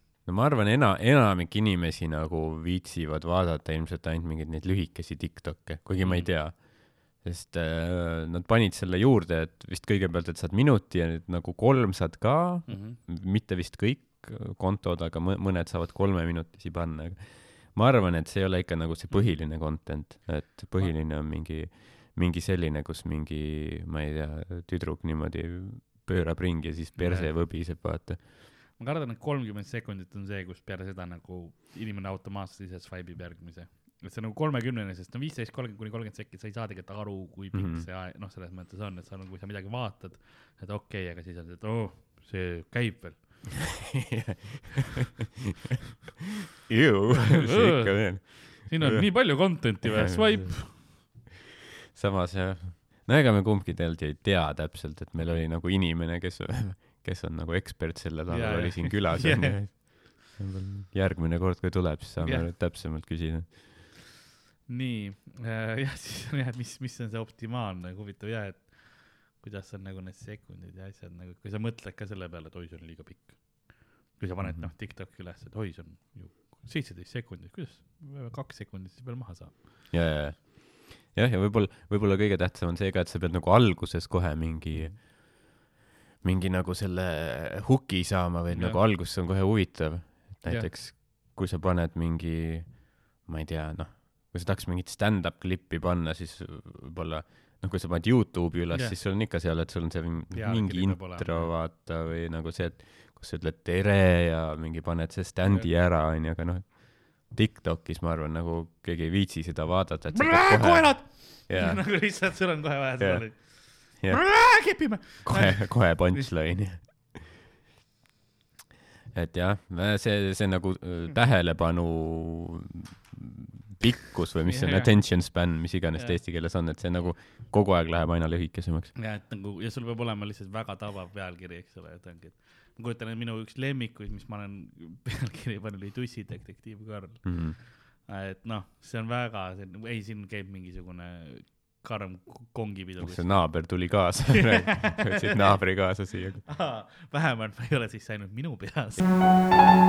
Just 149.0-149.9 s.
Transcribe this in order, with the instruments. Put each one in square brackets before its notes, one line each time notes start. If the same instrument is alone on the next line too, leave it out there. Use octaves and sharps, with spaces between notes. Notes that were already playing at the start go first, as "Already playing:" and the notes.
Already playing: [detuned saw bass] F#3
[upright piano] F#5
A5
G#5
A5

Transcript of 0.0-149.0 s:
no ma arvan, ena-, enamik inimesi nagu viitsivad vaadata ilmselt ainult mingeid neid lühikesi Tiktok'e, kuigi ma ei Mm. tea. Sest äh, nad panid selle juurde, et vist kõigepealt, et saad minuti ja nüüd nagu kolm saad ka, mitte vist kõik kontod, aga mõ- mõned saavad kolmeminutisi panna, ma arvan, et see ei ole ikka nagu see põhiline content, et põhiline on mingi, mingi selline, kus mingi, ma ei tea, tüdruk niimoodi pöörab ringi ja siis perse võbiseb, vaata. ma kardan, et kolmkümmend sekundit on see, kus peale seda nagu inimene automaatselt ise swipe ib järgmise. Et see nagu kolmekümnene, sest no viisteist, kolmkümmend kuni kolmkümmend sekki, sa ei saa tegelikult aru, kui pikk mm. -hmm. see aeg, noh, selles mõttes on, et sa nagu, kui sa midagi vaatad, et okei okay,, aga siis on et oo oh,, see käib veel. ju, see ikka veel. siin on nii palju content'i või, swipe. samas jah, no ega me kumbki tegelikult ju ei tea täpselt, et meil oli nagu inimene, kes, kes on nagu ekspert sellel alal, oli jah. siin külas onju. järgmine kord, kui tuleb, siis saame Jah. täpsemalt küsida. Nii äh, jah, siis on jah, et mis, mis on see optimaalne, huvitav jah, et kuidas on nagu need sekundid ja asjad nagu, kui sa mõtled ka selle peale, et oi, see on liiga pikk. kui sa paned Mhm. noh TikTok'i üles, et oi, see on ju seitseteist sekundit, kuidas kaks sekundit siis veel maha saab? ja, ja, ja, jah, ja võib-olla, võib-olla kõige tähtsam on see ka, et sa pead nagu alguses kohe mingi, mingi nagu selle huki saama või et Jah. nagu alguses on kohe huvitav. Jah. näiteks kui sa paned mingi, ma ei tea, noh, kui sa tahaks mingit stand-up klippi panna, siis võib-olla noh, kui sa paned Youtube'i üles yeah., siis sul on ikka seal, et sul on see mingi, Pealkiri mingi intro vaata, või nagu see, et kus sa ütled tere ja mingi paned see stand'i ära, onju, aga noh, TikTokis ma arvan, nagu keegi ei viitsi seda vaadata, et pead kohe, koerad! Jaa. nagu lihtsalt sul on kohe vaja seda Jah.. kepime. kohe, kohe punchline'i. Et jah, see, see nagu äh, tähelepanu pikkus või mis see on, attention span, mis iganes ta eesti keeles on, et see nagu kogu aeg läheb aina lühikesemaks. ja et nagu ja sul peab olema lihtsalt väga tabav pealkiri, eks ole, et ongi, et ma kujutan, et minu üks lemmikuid, mis ma olen pealkiri pannud, oli Tussidetektiiv Karl. Mm -hmm. et noh, see on väga, ei, siin käib mingisugune karm kongipidu. kas see naaber tuli kaasa võtsid naabri kaasa siia? vähemalt ma ei ole siis ainult minu peas